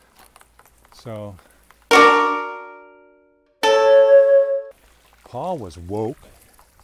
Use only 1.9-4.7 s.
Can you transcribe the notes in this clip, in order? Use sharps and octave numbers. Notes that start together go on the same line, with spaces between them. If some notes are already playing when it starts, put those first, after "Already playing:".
D4 F#4 A#4
A4 C#5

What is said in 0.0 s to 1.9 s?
So